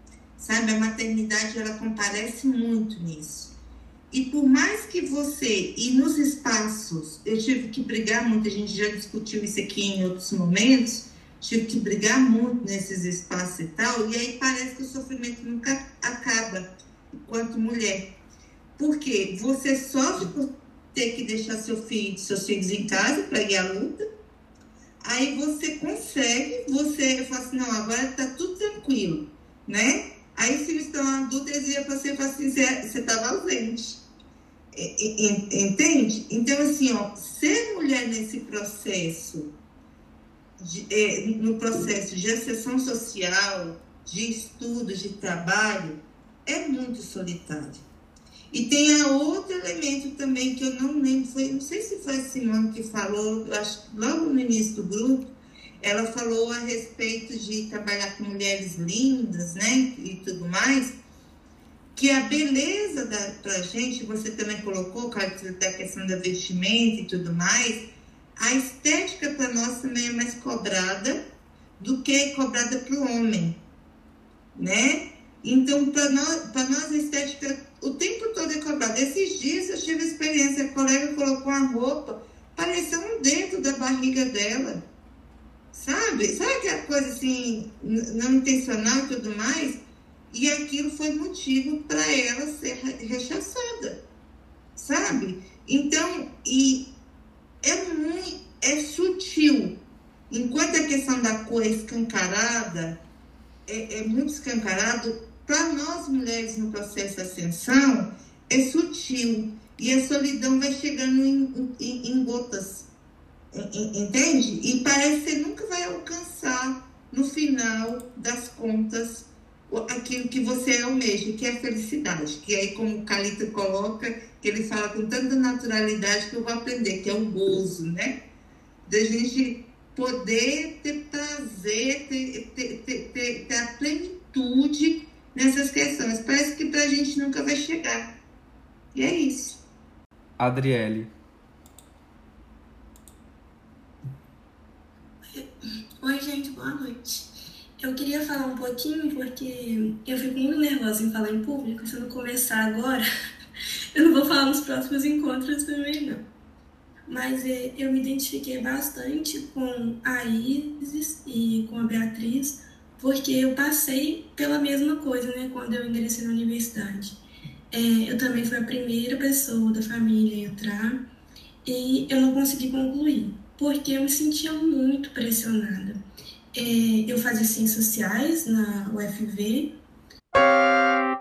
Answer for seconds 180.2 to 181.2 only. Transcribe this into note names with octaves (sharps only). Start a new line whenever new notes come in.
C4 G4 C#5 F5